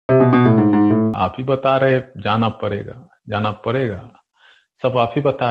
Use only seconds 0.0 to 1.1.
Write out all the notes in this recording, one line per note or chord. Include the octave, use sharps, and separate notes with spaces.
C3
B2
B2
A2
G#2
G#2
A2